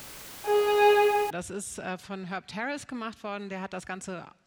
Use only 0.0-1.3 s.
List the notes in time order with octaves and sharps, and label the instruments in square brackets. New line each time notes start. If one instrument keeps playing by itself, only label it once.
[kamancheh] G#4